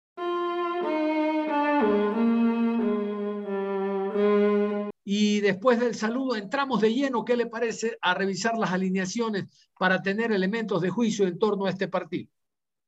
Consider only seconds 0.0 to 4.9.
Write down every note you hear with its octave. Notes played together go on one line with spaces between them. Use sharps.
F4
D#4
D4
G#3
A#3
G#3
G3
G#3